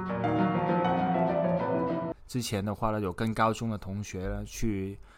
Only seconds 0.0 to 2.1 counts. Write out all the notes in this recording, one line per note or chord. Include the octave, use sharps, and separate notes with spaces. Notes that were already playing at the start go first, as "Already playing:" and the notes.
Already playing: F#3
A#2
D#3 F5
F#3
F3
F3
F2 F#5
F#3 F5
F3 E5
F3 D5
F3 C#5
C3 B4
E3
E3 E5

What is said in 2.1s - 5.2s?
之前的话呢，有跟高中的同学呢去